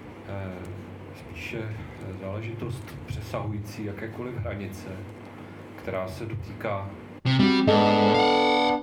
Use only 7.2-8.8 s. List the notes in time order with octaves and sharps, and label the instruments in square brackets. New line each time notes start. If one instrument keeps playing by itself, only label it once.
[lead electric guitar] C3
[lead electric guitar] G3 [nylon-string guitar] C4 F#4
[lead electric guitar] G#2 [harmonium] B3 D4 [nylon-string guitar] A4 D#5
[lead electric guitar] F5 F#5